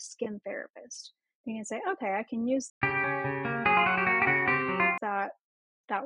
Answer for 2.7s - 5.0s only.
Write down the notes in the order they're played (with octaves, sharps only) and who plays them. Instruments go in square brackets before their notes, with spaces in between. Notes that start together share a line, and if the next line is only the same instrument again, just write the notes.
[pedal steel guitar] C#3 G4
C#4
C#3
A#3
F#3 G#4
F4
F#3 F#4
G4
A#3 F#4
G4
C#3 F#4
C4 G4
F#3
F4